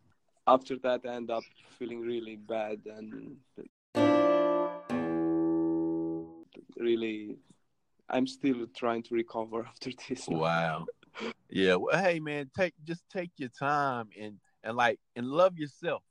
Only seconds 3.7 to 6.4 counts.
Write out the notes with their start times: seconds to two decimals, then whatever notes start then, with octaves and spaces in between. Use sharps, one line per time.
3.95 F3 D4 E4
4.90 E2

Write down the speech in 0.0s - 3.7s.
after that I end up feeling really bad and